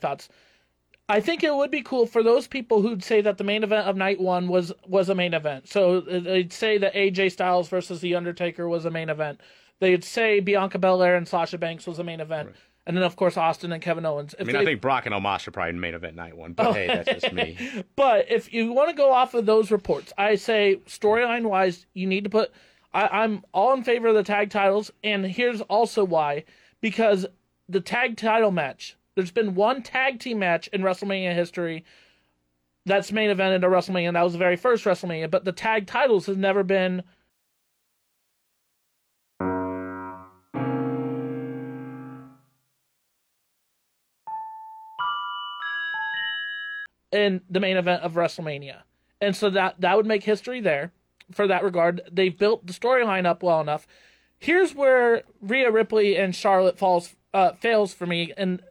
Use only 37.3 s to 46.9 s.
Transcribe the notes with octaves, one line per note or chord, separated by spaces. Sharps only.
F#2
C3 D#3 A#3 C#4
A5
B5 D6 F6 F#7
E6 G#6
A5
A#6 F#7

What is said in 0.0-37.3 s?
thoughts. I think it would be cool for those people who'd say that the main event of night one was was a main event. So uh, they'd say that AJ Styles versus The Undertaker was a main event. They'd say Bianca Belair and Sasha Banks was a main event, and then of course Austin and Kevin Owens. If I mean, they- I think Brock and Omos are probably main event night one, but hey, that's just me. But if you want to go off of those reports, I say storyline wise, you need to put. I, I'm all in favor of the tag titles, and here's also why: because the tag title match. There's been one tag team match in WrestleMania history that's main evented a WrestleMania, and that was the very first WrestleMania. But the tag titles has never been